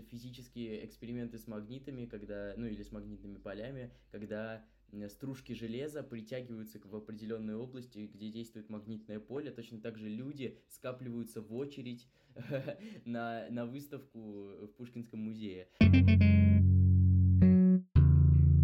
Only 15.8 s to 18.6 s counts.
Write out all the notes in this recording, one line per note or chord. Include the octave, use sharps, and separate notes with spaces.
F#2 C#3 A3
C4
A3
G#3
F#3
E2 C#3